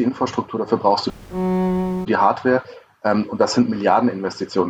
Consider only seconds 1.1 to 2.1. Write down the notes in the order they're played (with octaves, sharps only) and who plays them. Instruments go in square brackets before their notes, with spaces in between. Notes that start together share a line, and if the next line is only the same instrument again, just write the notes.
[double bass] F#3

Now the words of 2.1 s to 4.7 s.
die Hardware ähm, und das sind Milliardeninvestitionen.